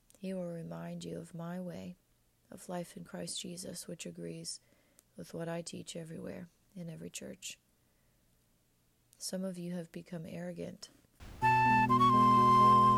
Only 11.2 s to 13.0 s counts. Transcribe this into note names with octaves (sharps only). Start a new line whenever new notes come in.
B2 A5
G#3 B3
B2 C6
C#6
G#3 B3 C6
B2
G#3 B3